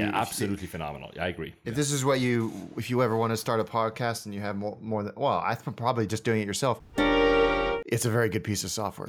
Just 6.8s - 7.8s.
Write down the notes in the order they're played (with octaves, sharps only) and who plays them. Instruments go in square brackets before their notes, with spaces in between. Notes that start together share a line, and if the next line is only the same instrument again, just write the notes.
[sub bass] E1 [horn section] F3 C#4 G4 [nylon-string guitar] D4 [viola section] A#4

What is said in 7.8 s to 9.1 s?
It's a very good piece of software.